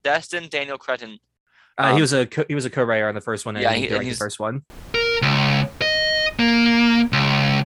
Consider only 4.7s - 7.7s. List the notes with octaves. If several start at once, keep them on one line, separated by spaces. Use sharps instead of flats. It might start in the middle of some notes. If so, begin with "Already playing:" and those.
A#4
C#2
D#5
A#3
C#2